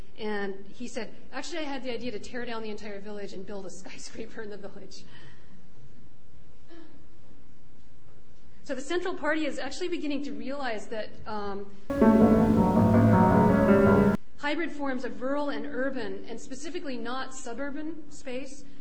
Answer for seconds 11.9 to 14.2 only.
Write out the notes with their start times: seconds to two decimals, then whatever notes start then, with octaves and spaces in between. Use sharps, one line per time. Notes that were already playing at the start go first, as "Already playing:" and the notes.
Already playing: C#4
12.01 A3
12.20 G1
12.39 G1
12.57 F#3
12.76 A1
12.94 A1
13.13 F#3
13.31 C#2
13.50 C#4
13.68 G3
13.86 C#2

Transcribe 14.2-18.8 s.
hybrid forms of rural and urban, and specifically not suburban space,